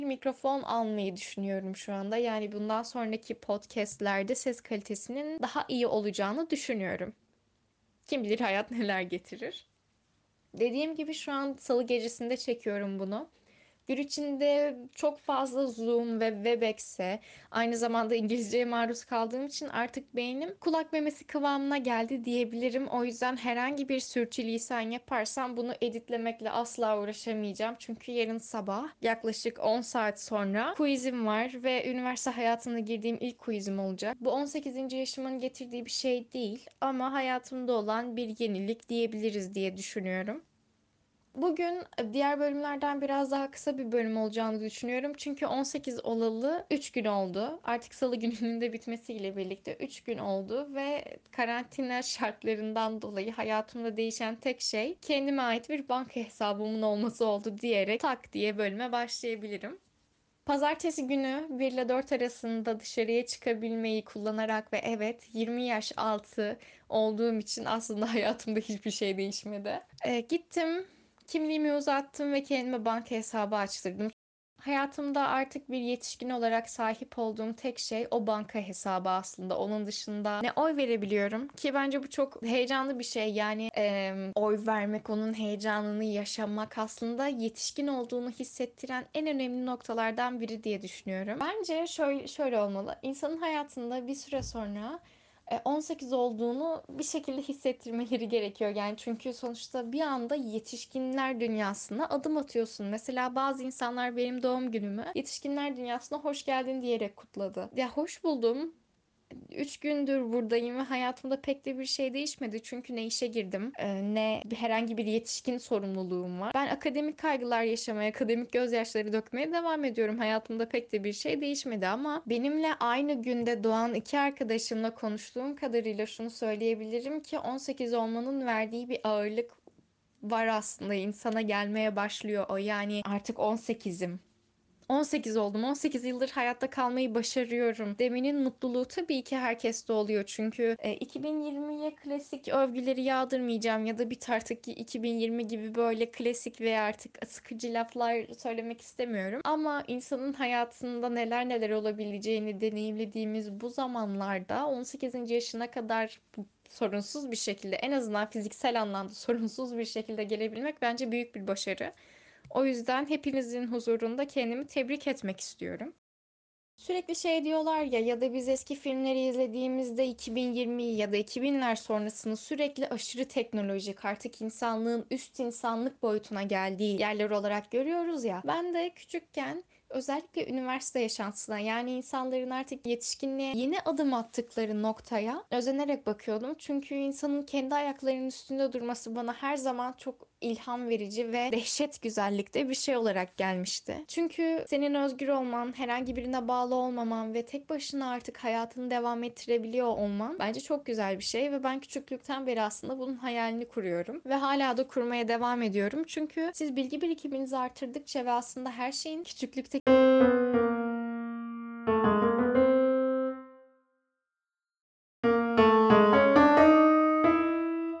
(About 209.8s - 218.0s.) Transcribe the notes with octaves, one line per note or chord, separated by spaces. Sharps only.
C4
B3
A#3
A3
G#3
A#3
B3
C4
A#3
A3
G#3
C#4
D4
D#4
E4